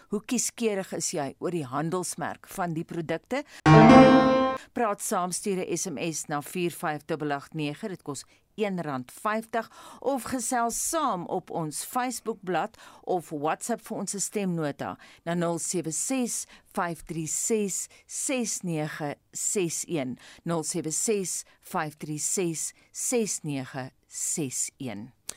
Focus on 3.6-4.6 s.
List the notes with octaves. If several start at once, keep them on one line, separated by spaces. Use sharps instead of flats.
D#3
A3
A#3
C4